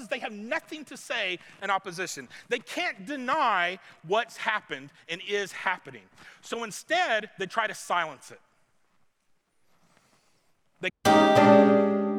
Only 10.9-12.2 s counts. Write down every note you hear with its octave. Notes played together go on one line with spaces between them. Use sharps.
G#3 C#4 D#4 G4
G#3 C#4 D4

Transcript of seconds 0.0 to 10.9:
us they have nothing to say in opposition. They can't deny what's happened and is happening. So instead, they try to silence it. They